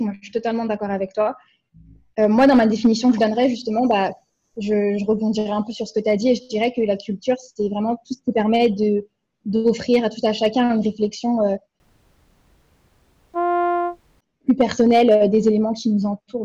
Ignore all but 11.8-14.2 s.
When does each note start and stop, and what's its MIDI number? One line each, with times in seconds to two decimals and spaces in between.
13.36 13.89 65